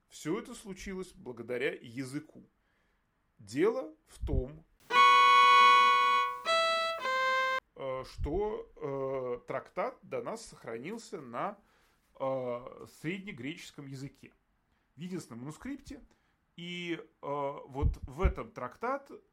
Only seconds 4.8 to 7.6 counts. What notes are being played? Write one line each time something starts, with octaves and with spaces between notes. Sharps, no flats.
B4 C#6
E5
C5